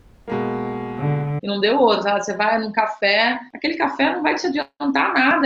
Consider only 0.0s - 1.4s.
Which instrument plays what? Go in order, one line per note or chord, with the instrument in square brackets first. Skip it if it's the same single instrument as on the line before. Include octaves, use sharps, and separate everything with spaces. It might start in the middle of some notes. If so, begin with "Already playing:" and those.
[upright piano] B2 G#3 A#3
[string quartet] D3